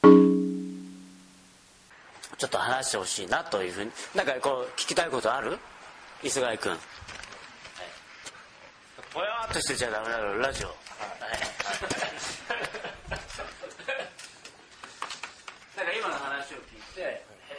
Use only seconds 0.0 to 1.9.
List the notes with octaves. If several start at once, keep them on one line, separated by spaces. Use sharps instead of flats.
F#3 C#4 D#4 G#4 C#6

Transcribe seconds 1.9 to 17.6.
ちょっと話してほしいなというふうになんかこう聞きたいことある？磯貝君。ぽよーっとしてちゃダメだろラジオ、はい、なんか今の話を聞いてへ